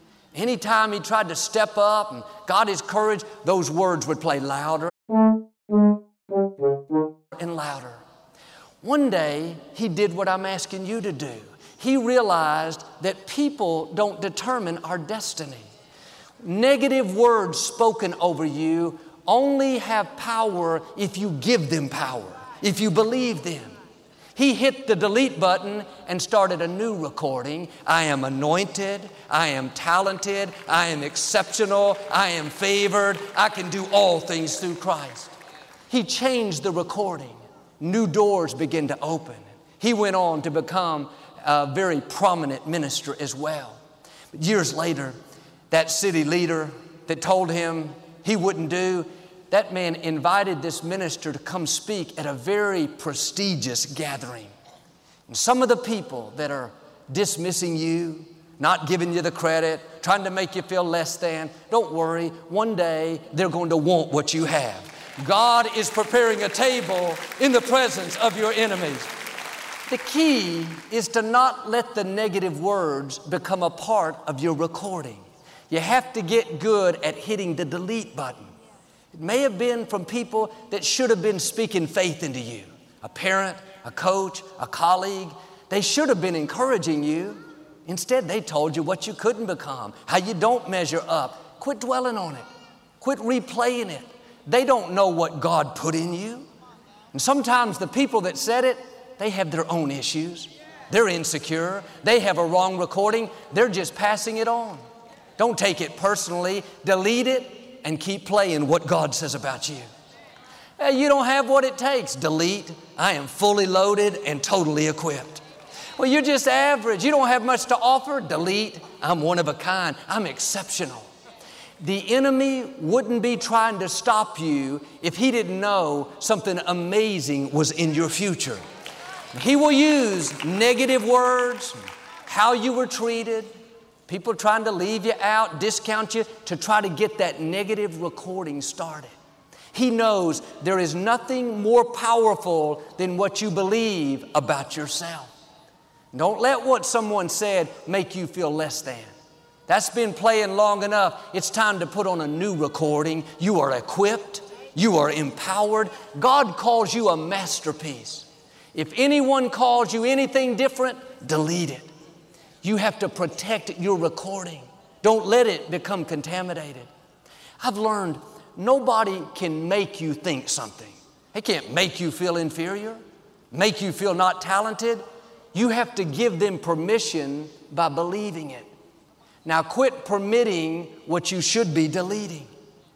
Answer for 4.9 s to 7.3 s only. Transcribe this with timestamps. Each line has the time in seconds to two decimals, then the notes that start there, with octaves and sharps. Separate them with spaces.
5.10 A3
5.71 G#3
6.31 G3
6.60 C#3
6.91 D#3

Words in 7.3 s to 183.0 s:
and louder. One day, he did what I'm asking you to do. He realized that people don't determine our destiny. Negative words spoken over you only have power if you give them power, if you believe them. He hit the delete button and started a new recording. I am anointed. I am talented. I am exceptional. I am favored. I can do all things through Christ. He changed the recording. New doors began to open. He went on to become a very prominent minister as well. But years later, that city leader that told him he wouldn't do, that man invited this minister to come speak at a very prestigious gathering. And some of the people that are dismissing you, not giving you the credit, trying to make you feel less than, don't worry, one day they're going to want what you have. God is preparing a table in the presence of your enemies. The key is to not let the negative words become a part of your recording. You have to get good at hitting the delete button. It may have been from people that should have been speaking faith into you a parent, a coach, a colleague. They should have been encouraging you. Instead, they told you what you couldn't become, how you don't measure up. Quit dwelling on it, quit replaying it. They don't know what God put in you. And sometimes the people that said it, they have their own issues. They're insecure. They have a wrong recording. They're just passing it on. Don't take it personally. Delete it and keep playing what God says about you. Hey, you don't have what it takes. Delete. I am fully loaded and totally equipped. Well, you're just average. You don't have much to offer. Delete. I'm one of a kind. I'm exceptional. The enemy wouldn't be trying to stop you if he didn't know something amazing was in your future. He will use negative words, how you were treated, People trying to leave you out, discount you to try to get that negative recording started. He knows there is nothing more powerful than what you believe about yourself. Don't let what someone said make you feel less than. That's been playing long enough. It's time to put on a new recording. You are equipped, you are empowered. God calls you a masterpiece. If anyone calls you anything different, delete it. You have to protect your recording. Don't let it become contaminated. I've learned nobody can make you think something. They can't make you feel inferior, make you feel not talented. You have to give them permission by believing it. Now, quit permitting what you should be deleting.